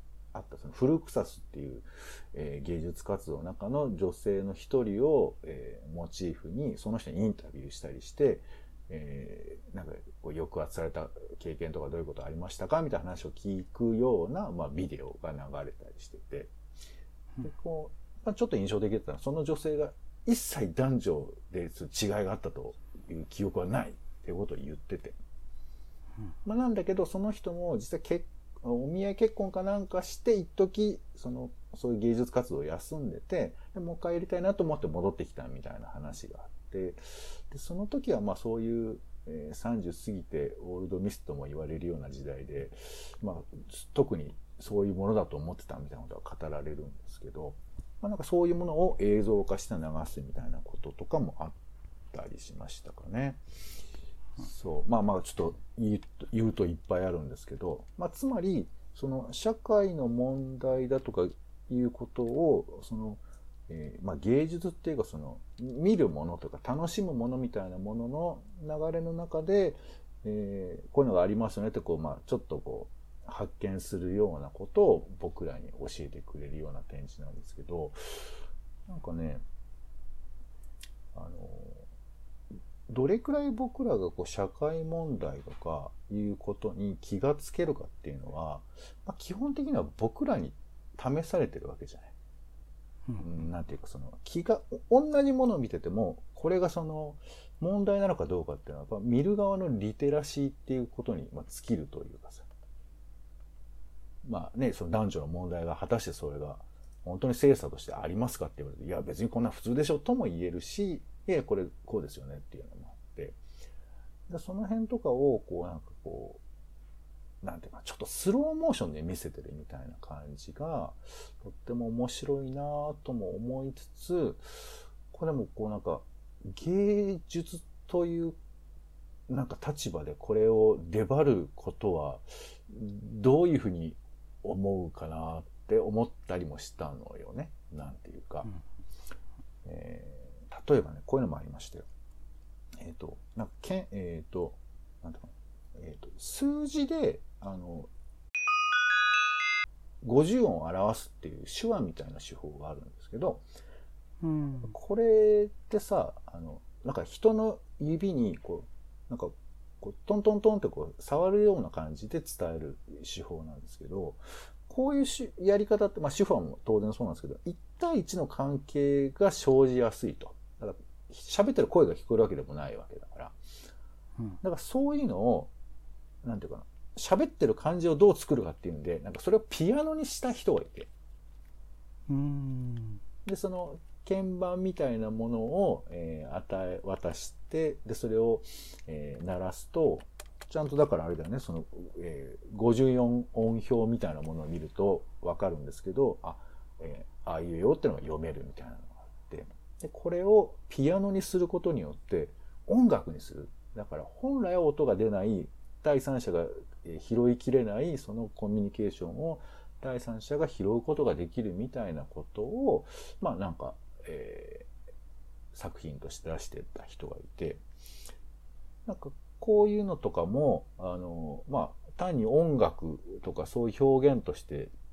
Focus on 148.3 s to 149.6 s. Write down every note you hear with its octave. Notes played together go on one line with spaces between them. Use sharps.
D#7
D#6
F#6
G#6
E7
C7